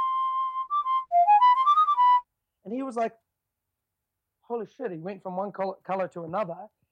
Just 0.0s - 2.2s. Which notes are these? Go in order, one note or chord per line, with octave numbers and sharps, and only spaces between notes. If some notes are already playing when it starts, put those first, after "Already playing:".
Already playing: C6
D6
C6
F5
G#5
B5
C6
D6
D#6
D6
B5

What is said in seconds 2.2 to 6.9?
And he was like, holy shit, he went from one color, color to another